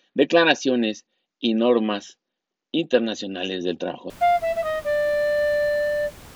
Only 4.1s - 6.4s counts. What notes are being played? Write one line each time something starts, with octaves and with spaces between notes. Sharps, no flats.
F5
E5
E5
D#5
D5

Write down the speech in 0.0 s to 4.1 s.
declaraciones y normas internacionales del trabajo.